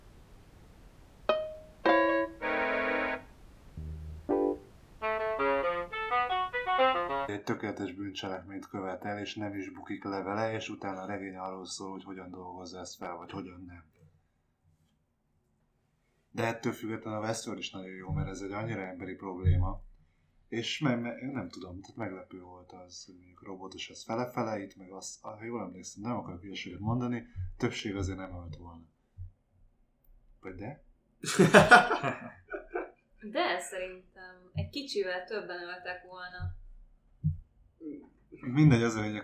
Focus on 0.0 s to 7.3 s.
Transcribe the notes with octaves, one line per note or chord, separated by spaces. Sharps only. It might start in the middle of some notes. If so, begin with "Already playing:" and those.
D#5
E4 C5 C#5 F5
A3 C4 D#4 A#4 B4 C#5
D#2
D4 F4 G4 A4 B4
A3
A3
C#3
F3
A4
B3
F#4
B4
F#4
C4
F3
C#3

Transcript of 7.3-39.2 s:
egy tökéletes bűncselekményt követel, és nem is bukik le vele, és utána a regény arról szól, hogy hogyan dolgozza ezt fel, vagy hogyan nem. De ettől függetlenül a Westworld is nagyon jó, mert ez egy annyira emberi probléma, és me- me- nem tudom, tehát meglepő volt az, hogy mondjuk robotos az fele-fele, itt meg azt, ha jól emlékszem, nem akarok ilyeséget mondani, többség azért nem ölt volna. Vagy de? De szerintem egy kicsivel többen öltek volna. Mindegy, az a lényeg,